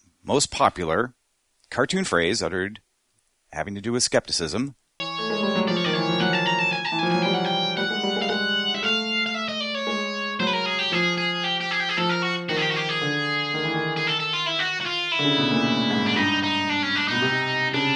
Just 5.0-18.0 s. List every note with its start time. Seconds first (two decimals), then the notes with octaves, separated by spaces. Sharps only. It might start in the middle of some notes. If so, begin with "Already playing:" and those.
Already playing: E3 C#5
5.19 A3
5.30 G#3
5.43 G3
5.55 F#3
5.68 F3 D5
5.76 C#5
5.84 D#3 D5
5.94 E3 C#5
6.09 F3
6.20 F#3 F#5
6.33 A5
6.46 A#5
6.59 A5
6.73 G#5
6.85 A5
6.92 E3
6.99 F3 G#5
7.12 F#3 G#5
7.23 G3 G5
7.34 F#5
7.45 G5
7.77 G3 F#5
7.90 G#3
8.03 G3
8.16 G#3
8.22 F5
8.29 G#3 F#5
8.74 E5
8.82 A3 F5
9.26 F5
9.34 E5
9.48 D#5
9.61 D5
9.75 C#5
9.87 G#3
10.40 F#3 C5
10.47 B4
10.53 A#4
10.66 G#4
10.79 G4
10.92 F3 G#4
11.18 G#4
11.44 G4
11.60 G4
11.71 G#4
11.80 G4
11.89 G#4
11.97 F3 A4
12.10 A#4
12.23 F#4
12.49 D#3 F#4
12.57 G#4
12.62 G4
12.71 F#4
12.76 G4
12.89 G#4
13.01 D3
13.54 D#3
13.65 E3
13.74 D#3
13.96 G#4
14.07 A4
14.19 A4
14.33 F4
14.46 E4
14.59 F#4
14.80 F#4
14.86 F4
15.12 E4
15.19 D3
15.25 C#3
15.38 B2
15.51 A#2
15.64 A2
15.91 G#2
16.06 D4
16.16 G2 D#4
16.43 D#4
16.69 D4
16.83 C#4
16.95 D4
17.08 B2 D#4
17.22 C3
17.74 C#3 D4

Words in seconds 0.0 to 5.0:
most popular cartoon phrase uttered having to do with skepticism